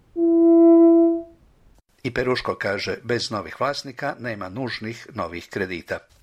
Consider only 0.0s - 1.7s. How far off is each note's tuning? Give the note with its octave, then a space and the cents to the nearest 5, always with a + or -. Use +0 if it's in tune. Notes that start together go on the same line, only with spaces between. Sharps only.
E4 +25